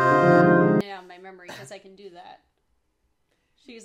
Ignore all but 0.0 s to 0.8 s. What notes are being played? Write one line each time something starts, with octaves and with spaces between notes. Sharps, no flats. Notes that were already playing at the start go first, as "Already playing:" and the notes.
Already playing: C3 F4 C5 D#5
D3
F3
D#3
G#3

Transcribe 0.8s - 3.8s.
it out of my memory because I can do that. She's